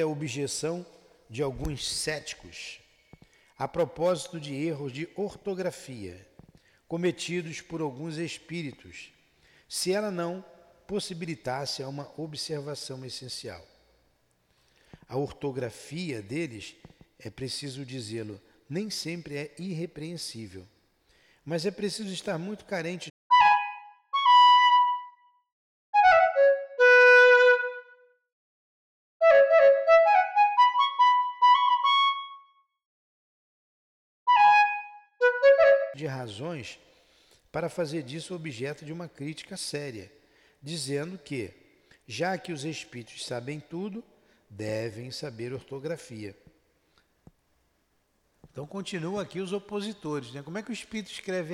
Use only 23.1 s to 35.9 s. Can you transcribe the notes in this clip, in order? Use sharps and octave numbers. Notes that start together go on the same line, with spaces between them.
B5
G#5
C#6
B5
G#5
F#5
E5
F#5
C#5
B4
E5
C#5
E5
C#5
E5
G#5
F#5
G#5
B5
C#6
B5
B5
C#6
B5
C#6
B5
G#5
B4
C#5
E5
C#5